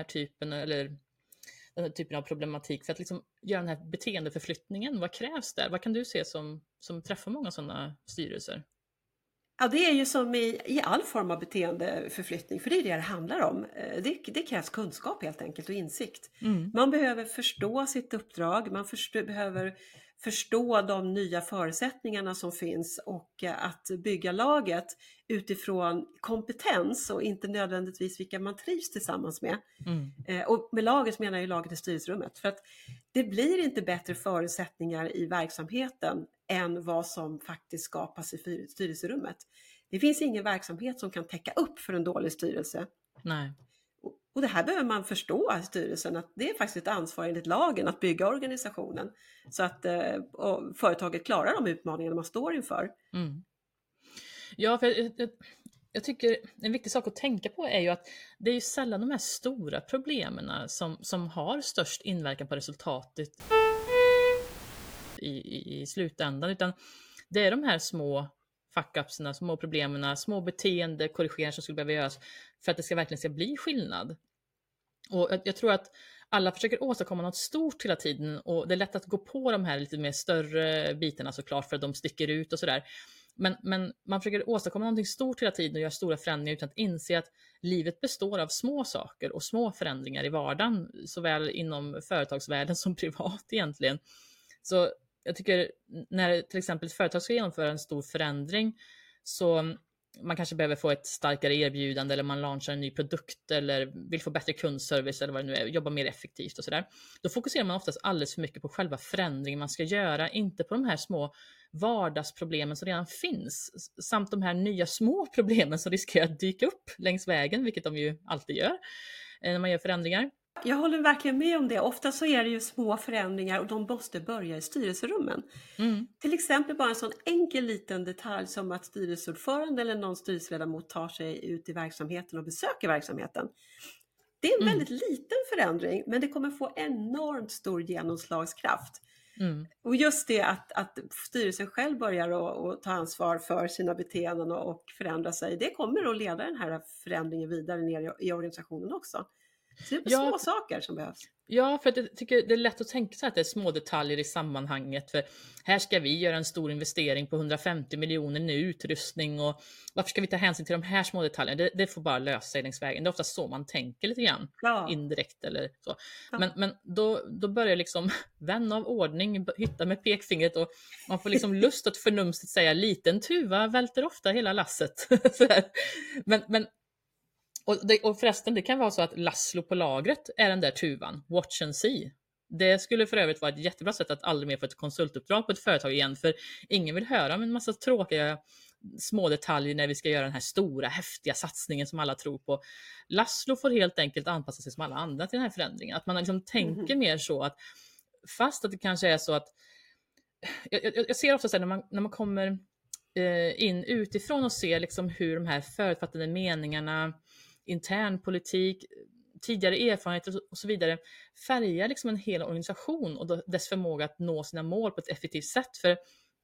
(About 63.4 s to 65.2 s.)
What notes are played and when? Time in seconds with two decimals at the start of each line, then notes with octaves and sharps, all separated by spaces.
63.51 A4
63.90 B4